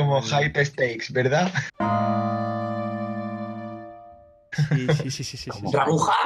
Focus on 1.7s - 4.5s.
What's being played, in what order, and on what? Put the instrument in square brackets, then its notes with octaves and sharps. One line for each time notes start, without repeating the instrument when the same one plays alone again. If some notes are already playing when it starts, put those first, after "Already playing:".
[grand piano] A2 A#5 [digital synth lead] G#3 [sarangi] D5 [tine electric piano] F5 D#6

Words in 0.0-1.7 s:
Como hype stakes, ¿verdad?